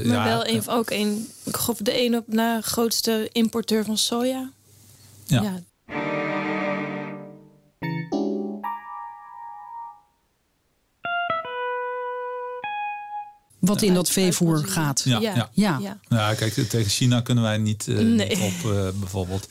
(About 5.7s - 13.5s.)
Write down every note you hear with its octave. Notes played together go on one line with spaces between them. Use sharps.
D3 D#3 G3 A#3 D#4
C#3 E3 A#5 A6 C#7
G#3 C#4 D4 E4 F#4 G4
G#5 A#5 B5 D6
F5
E5
B4
G#5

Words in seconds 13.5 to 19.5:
Wat in dat veevoer gaat. Ja, ja. ja. ja. kijk, tegen China kunnen wij niet, uh, nee. op, uh, bijvoorbeeld.